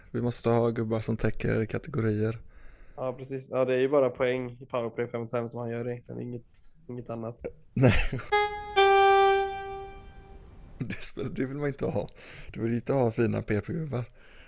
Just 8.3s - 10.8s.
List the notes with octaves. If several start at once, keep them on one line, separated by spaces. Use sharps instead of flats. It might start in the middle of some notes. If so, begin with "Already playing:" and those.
G#4
G4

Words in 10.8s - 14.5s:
det, det vill man inte ha. Du vill inte ha fina PP-gubbar.